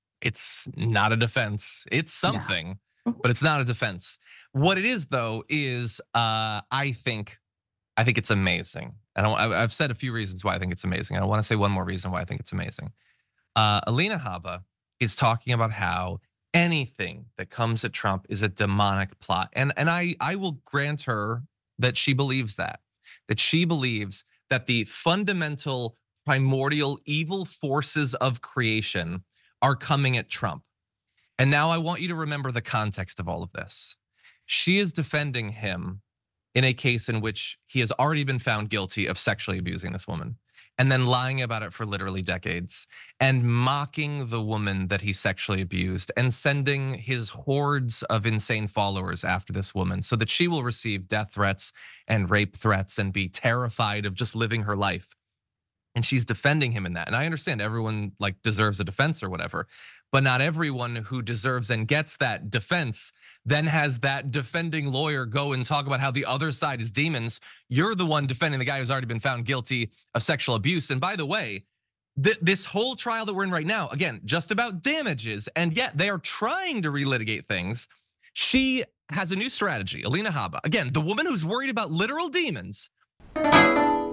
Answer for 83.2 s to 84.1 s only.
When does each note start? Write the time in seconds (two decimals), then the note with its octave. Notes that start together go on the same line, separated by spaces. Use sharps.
83.36 D#4
83.44 D4
83.52 B3 C#4 E4 G#4
83.76 D4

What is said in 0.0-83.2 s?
It's not a defense. It's something, no. but it's not a defense. What it is though is uh I think I think it's amazing. And I've said a few reasons why I think it's amazing. I want to say one more reason why I think it's amazing. Uh, Alina Habba is talking about how anything that comes at Trump is a demonic plot. And, and I, I will grant her that she believes that, that she believes that the fundamental primordial evil forces of creation are coming at Trump. And now I want you to remember the context of all of this. She is defending him in a case in which he has already been found guilty of sexually abusing this woman and then lying about it for literally decades and mocking the woman that he sexually abused and sending his hordes of insane followers after this woman so that she will receive death threats and rape threats and be terrified of just living her life. And she's defending him in that. And I understand everyone like deserves a defense or whatever, but not everyone who deserves and gets that defense then has that defending lawyer go and talk about how the other side is demons. You're the one defending the guy who's already been found guilty of sexual abuse. And by the way, this whole trial that we're in right now, again, just about damages, and yet they are trying to relitigate things. She has a new strategy, Alina Habba. Again, the woman who's worried about literal demons